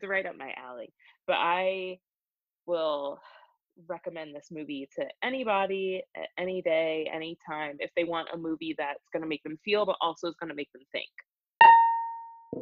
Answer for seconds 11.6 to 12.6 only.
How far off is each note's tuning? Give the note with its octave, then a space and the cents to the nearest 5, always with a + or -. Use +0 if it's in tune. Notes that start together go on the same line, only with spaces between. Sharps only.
A#5 -25